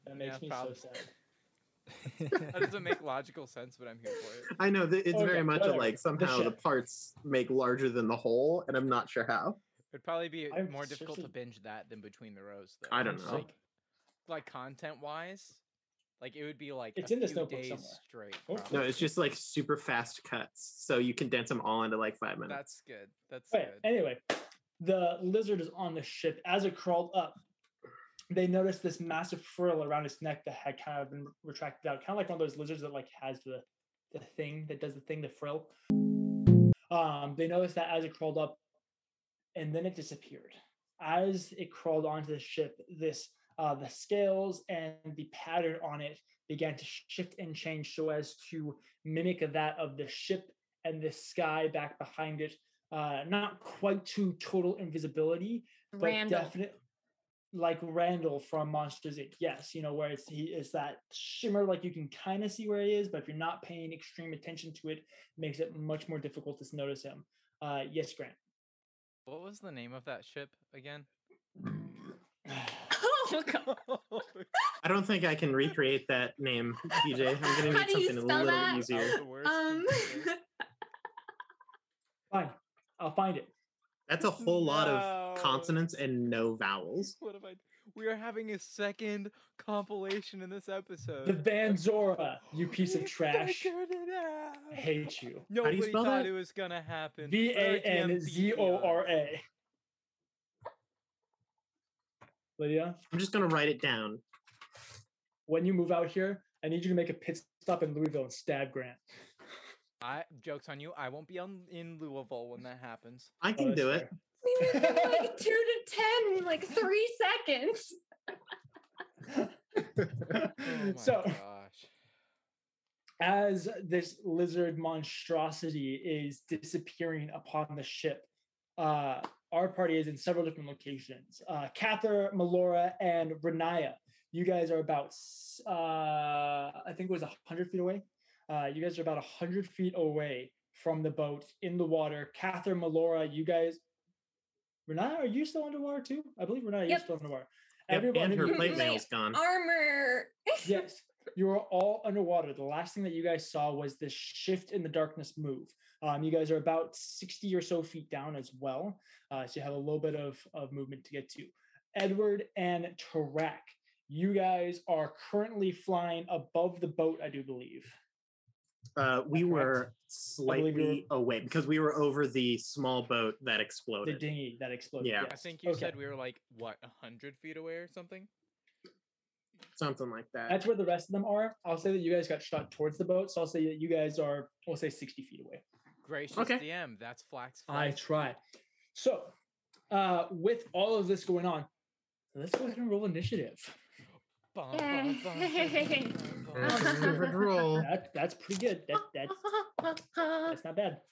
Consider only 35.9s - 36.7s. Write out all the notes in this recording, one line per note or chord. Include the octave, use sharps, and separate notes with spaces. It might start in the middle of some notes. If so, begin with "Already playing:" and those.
Already playing: D#3 G#3 C4
A#2 F3 G#3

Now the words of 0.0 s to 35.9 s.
that makes yeah, me prob- so sad That doesn't make logical sense, but I'm here for it. I know that it's Okay, very much a, like somehow the ship. parts make larger than the whole, and I'm not sure how. It'd probably be I'm more difficult to binge that than between the rows, though. I don't know. Like, like content wise, like it would be like It's a in this notebook days somewhere. straight. Oh. probably. No, it's just like super fast cuts, so you condense them all into like five minutes. That's good. That's Right. good. Anyway, the lizard is on the ship. As it crawled up, they noticed this massive frill around its neck that had kind of been retracted out, kind of like one of those lizards that like has the the thing that does the thing, the frill.